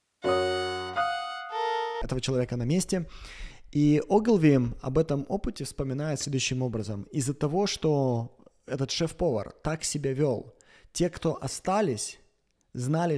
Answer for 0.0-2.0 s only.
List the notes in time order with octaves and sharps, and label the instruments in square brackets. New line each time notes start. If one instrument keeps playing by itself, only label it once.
[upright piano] F#2 F#3 D#6 [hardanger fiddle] F#5
[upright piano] F5 D#6 F#6 [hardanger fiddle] F#5
[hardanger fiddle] A4 A#4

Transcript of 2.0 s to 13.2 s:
этого человека на месте, и Огилви об этом опыте вспоминает следующим образом. Из-за того, что этот шеф-повар так себя вел, те, кто остались, знали,